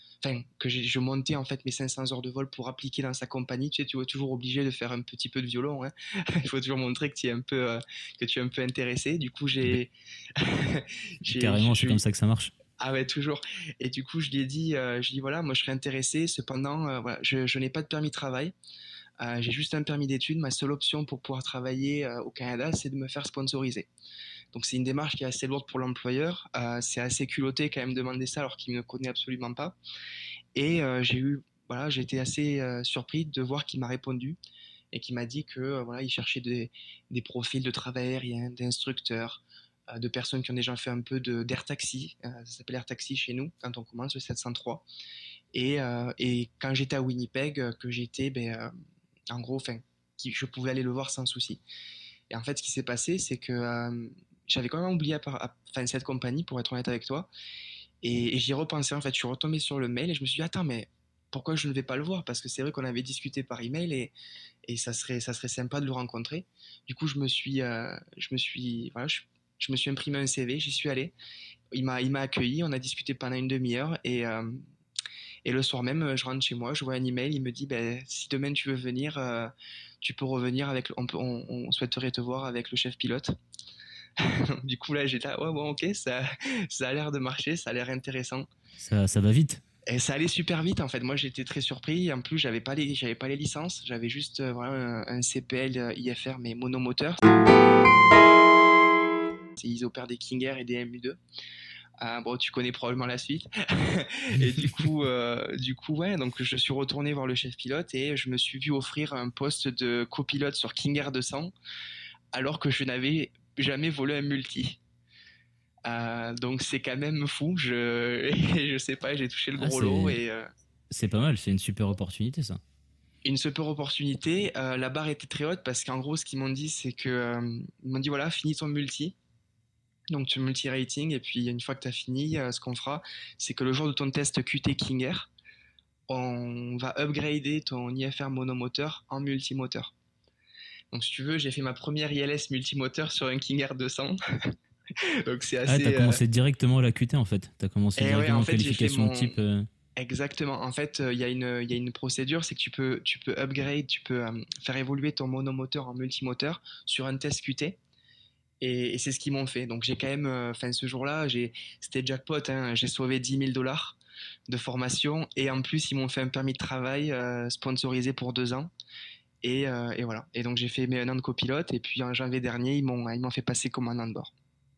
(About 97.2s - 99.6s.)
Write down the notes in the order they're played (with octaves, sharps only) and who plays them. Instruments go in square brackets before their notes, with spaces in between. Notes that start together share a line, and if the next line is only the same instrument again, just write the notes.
[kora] A2 F3 F#3
[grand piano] B3 G4 A4
[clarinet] C6 [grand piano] D7
[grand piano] E4 G#4 [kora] A#4 D#5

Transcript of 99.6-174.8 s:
Ils opèrent des King Air et des MU2. Euh, bon tu connais probablement la suite. et du coup euh, du coup ouais donc je suis retourné voir le chef pilote et je me suis vu offrir un poste de copilote sur King Air 200 alors que je n'avais jamais volé un multi. Euh, donc c'est quand même fou. Je je sais pas j'ai touché le Ah, gros lot et euh, C'est pas mal, c'est une super opportunité ça. une super opportunité. La barre était très haute parce qu'en gros, ce qu'ils m'ont dit, c'est que ils m'ont dit voilà, finis ton multi. Donc tu multi-rating et puis une fois que tu as fini, euh, ce qu'on fera, c'est que le jour de ton test QT King Air, on va upgrader ton IFR monomoteur en multimoteur. Donc si tu veux, j'ai fait ma première ILS multimoteur sur un King Air 200. Donc c'est Ah, assez t'as euh, commencé directement à la QT en fait. T'as commencé Eh ouais, directement en en fait, j'ai qualification mon- type. euh, Exactement. En fait, euh, il y, a une- il y a une procédure, c'est que tu peux, tu peux upgrade, tu peux faire évoluer ton monomoteur en multimoteur sur un test QT. Et, et c'est ce qu'ils m'ont fait. Donc j'ai quand même, euh, enfin ce jour-là, j'ai, c'était jackpot. Hein, j'ai sauvé 10 000 dollars de formation et en plus ils m'ont fait un permis de travail euh, sponsorisé pour deux ans. Et, euh, et voilà. Et donc j'ai fait mes un an de copilote et puis en janvier dernier ils m'ont, ils m'ont fait passer commandant de bord.